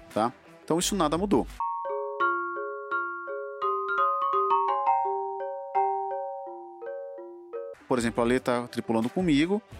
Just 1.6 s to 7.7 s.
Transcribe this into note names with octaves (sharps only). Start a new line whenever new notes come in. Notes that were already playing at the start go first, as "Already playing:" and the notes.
Already playing: A#5 C#6
G#4 C#5
F4 C#6 F6
G#4 C#5
F4 C#6 F6
G#4 C#5
G4 C6 D#6
F6
C#5 C6 D#6
C#6
G4 C6 D#6
A#5 C#6
C#5 G#5 C6
G5 A#5
G4
C#5
G4 G5 A#5
C#5
F4
A#4 C#5
F4
A#4 C#5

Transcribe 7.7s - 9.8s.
Por exemplo, a Lê está tripulando comigo,